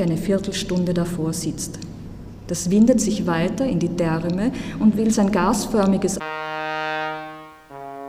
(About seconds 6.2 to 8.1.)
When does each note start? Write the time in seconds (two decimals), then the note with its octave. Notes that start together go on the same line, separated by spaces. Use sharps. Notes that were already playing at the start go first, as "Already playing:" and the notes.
Already playing: D#3
7.70 C#3